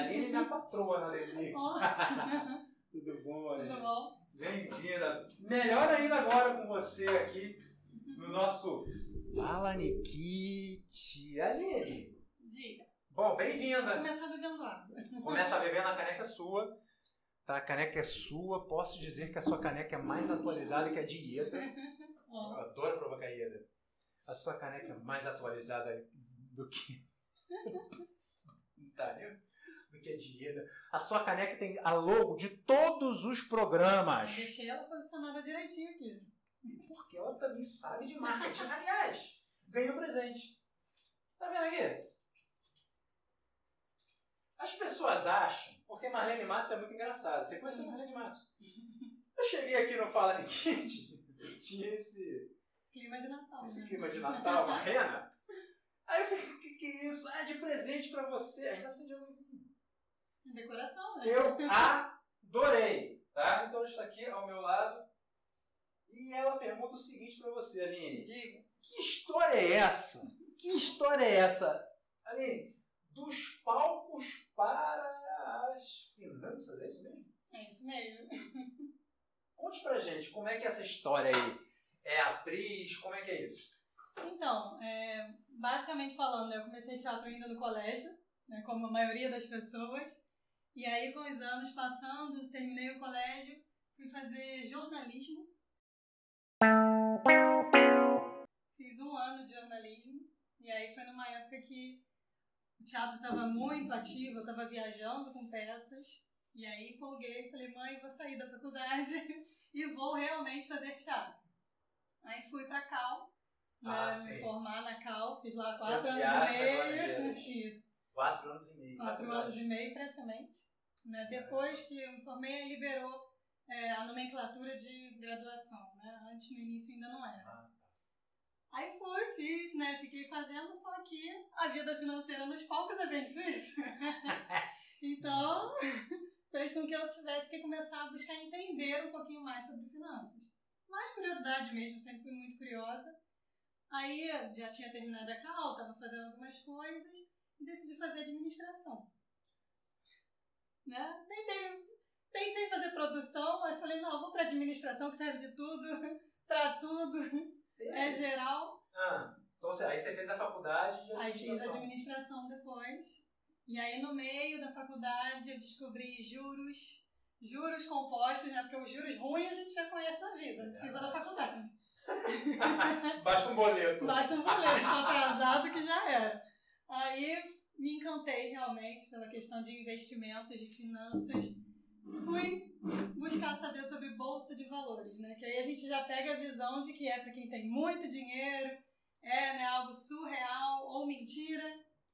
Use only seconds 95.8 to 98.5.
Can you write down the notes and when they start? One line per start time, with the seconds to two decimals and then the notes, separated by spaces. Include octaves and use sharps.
96.61 A3
97.26 C4 D#4
97.73 B3 C#4 F4 G#4 F5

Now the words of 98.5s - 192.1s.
Fiz um ano de jornalismo. E aí foi numa época que o teatro estava muito ativo, eu estava viajando com peças. E aí empolguei, falei, mãe, vou sair da faculdade e vou realmente fazer teatro. Aí fui para Cal, né, Ah, me sim. formar na Cal, fiz lá quatro anos e meio. Isso, Quatro anos e meio. quatro faculdade. anos e meio praticamente. Né? Depois que eu me formei, liberou é, a nomenclatura de graduação. Né? Antes, no início, ainda não era. Ah, tá. Aí fui, fiz, né? Fiquei fazendo, só que a vida financeira nos palcos é bem difícil. então, fez com que eu tivesse que começar a buscar entender um pouquinho mais sobre finanças. Mais curiosidade mesmo, sempre fui muito curiosa. Aí já tinha terminado a cal, estava fazendo algumas coisas e decidi fazer administração. Né? Tentei, pensei em fazer produção, mas falei, não, vou para administração que serve de tudo, para tudo, é geral. Ah, então você- aí você fez a faculdade de Aí fiz administração. administração depois. E aí no meio da faculdade eu descobri juros, juros compostos, né? Porque os juros ruins a gente já conhece na vida, não precisa da faculdade. Basta um boleto. Basta um boleto tá atrasado que já era. Aí me encantei realmente pela questão de investimentos, de finanças. Fui buscar saber sobre bolsa de valores, né? Que aí a gente já pega a visão de que é para quem tem muito dinheiro, é né, algo surreal ou mentira.